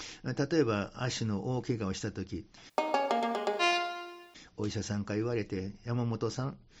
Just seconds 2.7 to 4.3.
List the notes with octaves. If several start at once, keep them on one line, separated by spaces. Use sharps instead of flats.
D#4
C#4
A#3
A#3
G#3
G#3
F4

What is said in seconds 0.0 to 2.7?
例えば足の大怪我をしたとき、